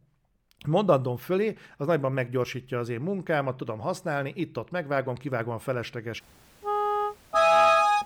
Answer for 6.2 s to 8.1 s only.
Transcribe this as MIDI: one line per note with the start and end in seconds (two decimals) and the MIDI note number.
6.65 7.07 68
7.35 7.82 76
7.35 8.01 80
7.35 8.01 87